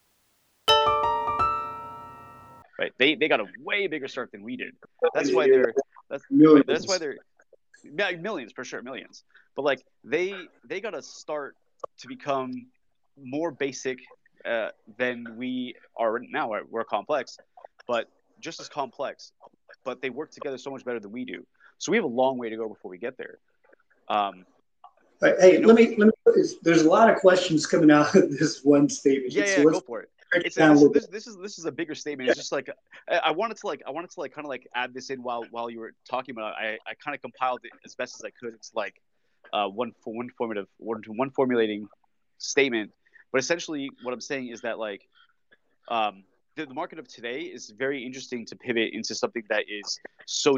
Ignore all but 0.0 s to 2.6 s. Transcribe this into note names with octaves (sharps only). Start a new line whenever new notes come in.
A4 D5 A5 E6
D6
A#5
D6
E6